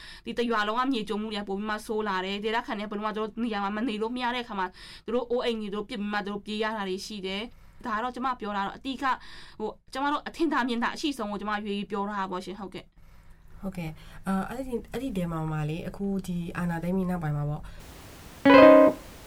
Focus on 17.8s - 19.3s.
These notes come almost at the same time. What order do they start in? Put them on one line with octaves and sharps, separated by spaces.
C#4 B4 C5 D#5 D#4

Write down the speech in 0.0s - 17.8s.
ဒီတရွာလုံးကမြေကျုံမှုတွေပိုပြီးမှဆိုးလာတယ်ဒေတာခန်နဲ့ဘယ်လိုမှတို့နေရာမှာမနေလို့မရတဲ့အခါမှာတို့အိုးအိမ်ကြီးတို့ပြစ်ပြီးမှတို့ပြေးရတာတွေရှိတယ်ဒါကတော့ကျမပြောတာတော့အတိကဟိုကျမတို့အထင်သာမြင်သာအရှိဆုံးကိုကျမရွေးပြောတာပါရှင်ဟုတ်ကဲ့ဟုတ်ကဲ့အာအဲ့ဒီအဲ့ဒီတဲမှာမှာလေအခုဒီအာနာသိမ့်မီနောက်ပိုင်းမှာပေါ့